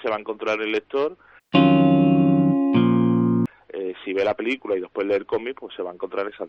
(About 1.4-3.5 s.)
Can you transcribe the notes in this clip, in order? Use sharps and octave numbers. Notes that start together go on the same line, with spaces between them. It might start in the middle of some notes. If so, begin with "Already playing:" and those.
F2 D#3 F#3 C#4 F4
A#2 F3